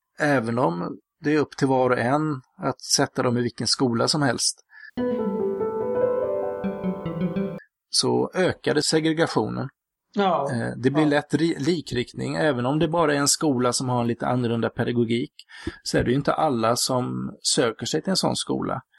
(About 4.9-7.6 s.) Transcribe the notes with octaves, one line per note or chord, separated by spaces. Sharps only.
B3 B4
A3
A4
G3
A3 G4
A4
B4
B4
C5
D5
F#5
G3
F#3
E3
F#3
E3
G3